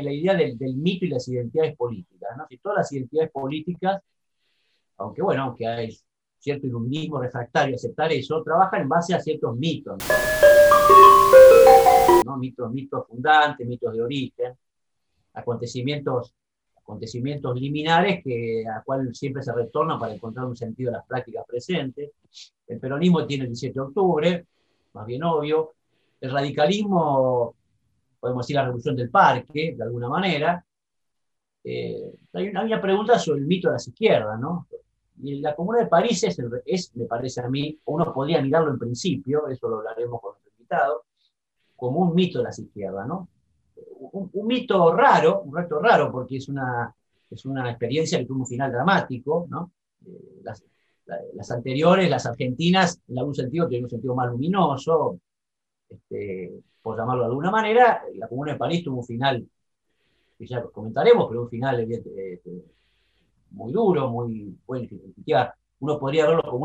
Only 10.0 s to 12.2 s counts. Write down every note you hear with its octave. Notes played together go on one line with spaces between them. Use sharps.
D#5
D5
D6
G4
C6
C5
A#4
G5
F#5
F4